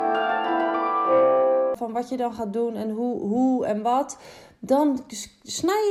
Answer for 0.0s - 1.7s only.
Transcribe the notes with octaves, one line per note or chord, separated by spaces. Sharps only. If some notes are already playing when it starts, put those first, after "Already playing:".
Already playing: A3 B3 D4 E4 G5 A5
F5
A5
B3 E4 B5
B5
D6
G3 C4 E4